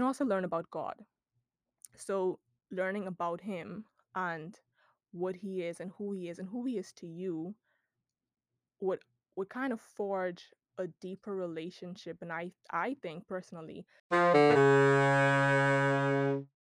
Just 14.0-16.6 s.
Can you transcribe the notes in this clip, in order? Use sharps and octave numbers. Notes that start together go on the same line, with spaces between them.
F3
D3
A#2
C#3